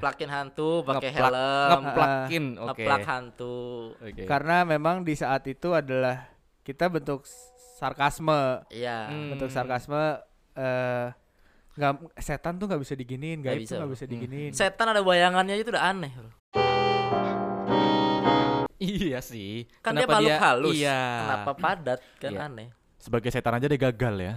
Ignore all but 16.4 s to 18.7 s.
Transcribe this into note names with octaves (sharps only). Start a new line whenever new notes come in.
E1 E2 B2 G#3 G4
A#1 A#2 G3
C#2 B2 G3 C#4 D#4 G4
C#2 B2 G#3 C#4 D#4 G#4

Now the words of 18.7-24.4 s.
Iya sih. kan Kenapa dia makhluk halus Iya. kenapa padat kan Iya. aneh Sebagai setan aja dia gagal ya.